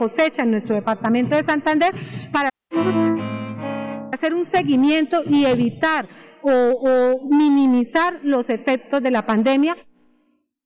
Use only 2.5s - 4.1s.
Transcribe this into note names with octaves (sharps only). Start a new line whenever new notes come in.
A2 E3 A3 C4 E4
F#4
E4
A2 G#3 C4
D#3 A3 C#4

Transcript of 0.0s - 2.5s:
cosecha en nuestro departamento de Santander para